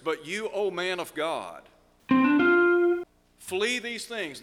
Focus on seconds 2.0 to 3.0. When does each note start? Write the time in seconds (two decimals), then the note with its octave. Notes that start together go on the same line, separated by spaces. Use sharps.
2.11 C4
2.24 D4
2.39 F4